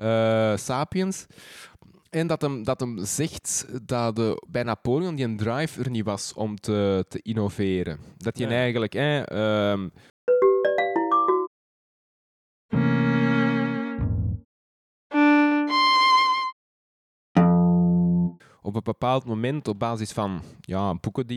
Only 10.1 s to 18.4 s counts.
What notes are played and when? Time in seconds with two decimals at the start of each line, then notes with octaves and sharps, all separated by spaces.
10.28 B4
10.42 G4
10.65 D5
10.78 F5
10.96 E4
11.12 D6
11.28 F#4
12.73 C3 E3 A3 A#3 C#4
13.98 A#1 E2 G#2
15.13 D4
15.70 C6
17.37 F2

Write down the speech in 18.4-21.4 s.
op een bepaald moment, op basis van ja, boeken die